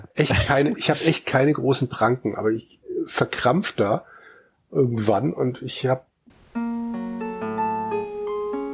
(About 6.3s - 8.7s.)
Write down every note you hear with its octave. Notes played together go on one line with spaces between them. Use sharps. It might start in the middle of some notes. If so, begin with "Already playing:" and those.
A#3
F#3
A4
A2
A5
G#4
C6
C#4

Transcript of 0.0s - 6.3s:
habe echt keine, ich habe echt keine großen Pranken, aber ich verkrampf da irgendwann und ich habe